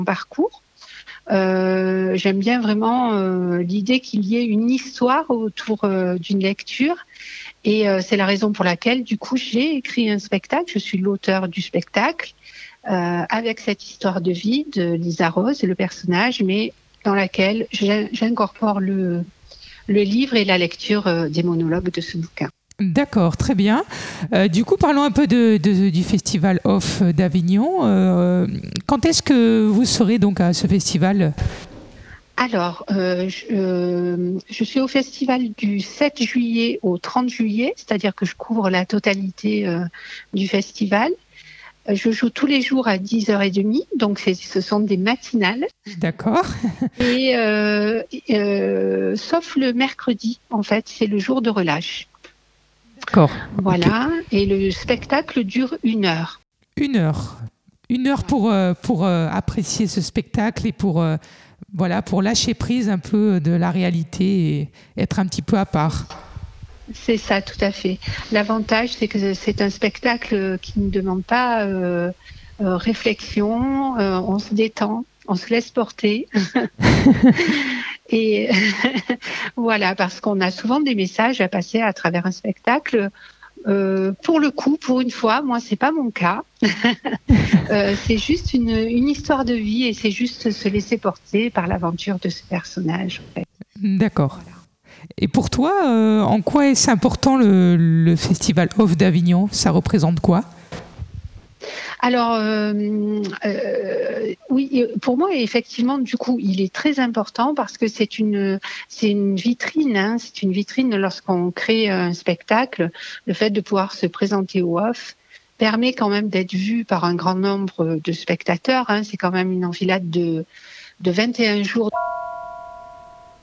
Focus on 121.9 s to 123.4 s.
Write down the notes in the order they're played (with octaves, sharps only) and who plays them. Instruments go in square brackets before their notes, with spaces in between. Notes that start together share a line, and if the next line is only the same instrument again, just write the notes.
[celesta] E5 F5 B5 C#6 F6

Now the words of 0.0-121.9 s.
parcours. Euh, J'aime bien vraiment euh, l'idée qu'il y ait une histoire autour euh, d'une lecture. Et c'est la raison pour laquelle, du coup, j'ai écrit un spectacle. Je suis l'auteur du spectacle avec cette histoire de vie de Lisa Rose, le personnage, mais dans laquelle j'incorpore le, le livre et la lecture des monologues de ce bouquin. D'accord, très bien. Euh, du coup, parlons un peu de, de, du festival Off d'Avignon. Euh, quand est-ce que vous serez donc à ce festival? Alors, euh, je, euh, je, suis au festival du 7 juillet au 30 juillet, c'est-à-dire que je couvre la totalité euh, du festival. Je joue tous les jours à 10h30, donc ce sont des matinales. D'accord. Et sauf le mercredi, en fait, c'est le jour de relâche. D'accord. Voilà, et le spectacle dure une heure. Une heure. Une heure pour, pour apprécier ce spectacle et pour voilà, pour lâcher prise un peu de la réalité et être un petit peu à part. C'est ça, tout à fait. L'avantage, c'est que c'est un spectacle qui ne demande pas euh, euh, réflexion, euh, on se détend, on se laisse porter. et voilà, parce qu'on a souvent des messages à passer à travers un spectacle euh, pour le coup, pour une fois, moi, c'est pas mon cas. euh, c'est juste une, une, histoire de vie et c'est juste se laisser porter par l'aventure de ce personnage. En fait. D'accord. Voilà. Et pour toi, euh, en quoi est-ce important le, le Festival Off d'Avignon? Ça représente quoi? Alors, euh, euh, oui, pour moi, effectivement, du coup, il est très important parce que c'est une, c'est une vitrine. Hein, c'est une vitrine lorsqu'on crée un spectacle. Le fait de pouvoir se présenter au off permet quand même d'être vu par un grand nombre de spectateurs. Hein, c'est quand même une enfilade de, de 21 jours